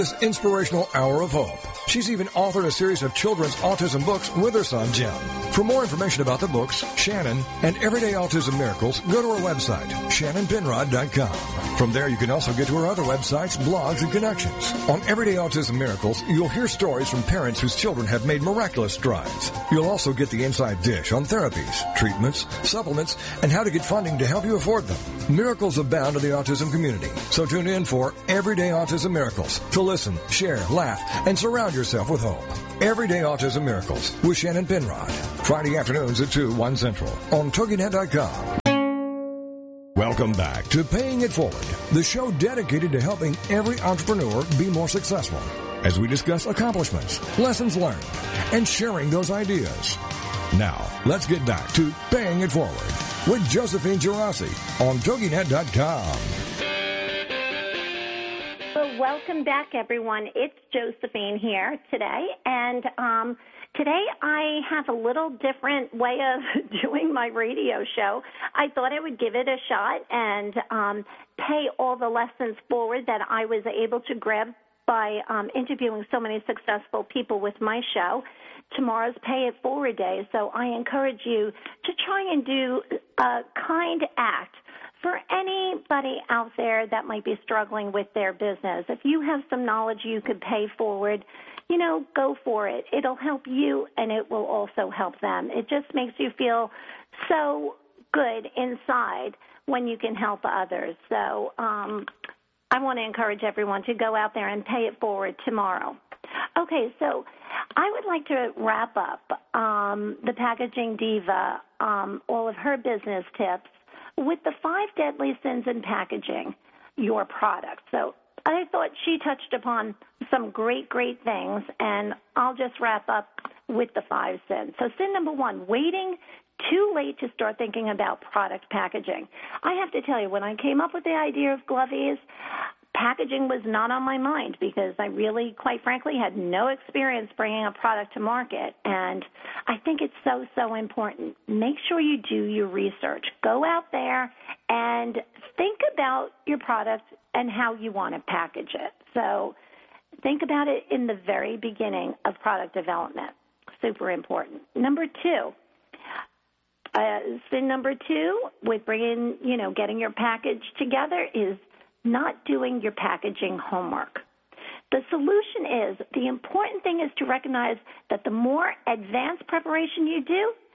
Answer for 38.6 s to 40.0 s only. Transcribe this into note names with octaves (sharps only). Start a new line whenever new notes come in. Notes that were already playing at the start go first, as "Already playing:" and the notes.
C#4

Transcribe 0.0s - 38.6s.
this inspirational hour of hope. She's even authored a series of children's autism books with her son, Jim. For more information about the books, Shannon, and Everyday Autism Miracles, go to our website, shannonpenrod.com. From there, you can also get to our other websites, blogs, and connections. On Everyday Autism Miracles, you'll hear stories from parents whose children have made miraculous strides. You'll also get the inside dish on therapies, treatments, supplements, and how to get funding to help you afford them. Miracles abound in the autism community. So tune in for Everyday Autism Miracles to listen, share, laugh, and surround yourself with hope. Everyday Autism Miracles with Shannon Penrod. Friday afternoons at 2, 1 Central on TogiNet.com.